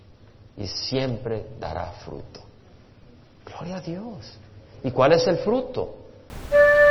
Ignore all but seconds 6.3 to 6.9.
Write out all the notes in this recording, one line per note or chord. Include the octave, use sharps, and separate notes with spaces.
D5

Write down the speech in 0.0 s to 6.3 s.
y siempre dará fruto. Gloria a Dios. ¿Y cuál es el fruto?